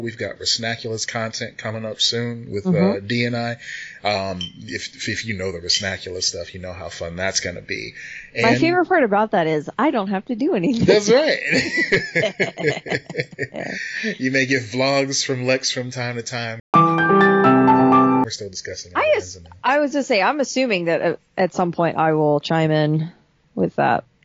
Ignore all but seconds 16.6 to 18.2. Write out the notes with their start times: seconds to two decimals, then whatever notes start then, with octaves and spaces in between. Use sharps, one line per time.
16.74 E3 D6
16.98 G6
17.09 G3
17.21 A6
17.44 C3 E6
17.67 A5
17.79 C3
17.92 D6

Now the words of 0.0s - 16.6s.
We've got Resnaculous content coming up soon with uh, Mhm. D and I. Um, if if you know the Resnaculous stuff, you know how fun that's going to be. And My favorite part about that is I don't have to do anything. That's right. you may get vlogs from Lex from time to time.